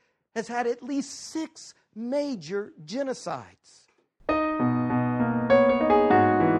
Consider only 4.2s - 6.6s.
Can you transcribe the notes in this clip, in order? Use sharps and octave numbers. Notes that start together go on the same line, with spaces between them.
D#4 D#5
B2
B2
A#3
B3 C#5
C#5
D#4
G#4
G#2 F#4
E3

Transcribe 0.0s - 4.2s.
has had at least six major genocides